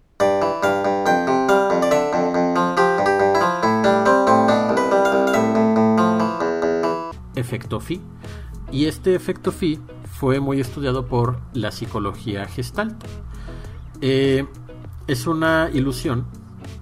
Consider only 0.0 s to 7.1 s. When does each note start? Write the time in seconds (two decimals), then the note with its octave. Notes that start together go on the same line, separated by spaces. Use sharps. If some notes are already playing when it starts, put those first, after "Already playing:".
0.20 G2 D5
0.42 E3
0.63 G2 F5
0.85 G2
1.06 F2 G5
1.27 C3
1.49 G3 F5
1.70 F2
1.82 D5
1.91 D3 E5
2.13 F2
2.35 F2
2.56 F3
2.77 F3 G4
2.98 G2
3.06 G4
3.20 G2
3.35 E4
3.41 F3
3.63 A2 E4
3.84 G3 D4
4.06 G3 C4
4.27 A2 C4
4.48 B2 D4
4.69 C2
4.77 B4
4.91 G3
5.05 F5
5.12 C2
5.27 F5
5.34 A2 E5
5.55 A2
5.76 A2
5.98 F3
6.20 E3
6.41 E2
6.62 E2
6.83 E3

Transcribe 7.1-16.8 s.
efecto phi. Y este efecto phi fue muy estudiado por la psicología gestalt. Eh, es una ilusión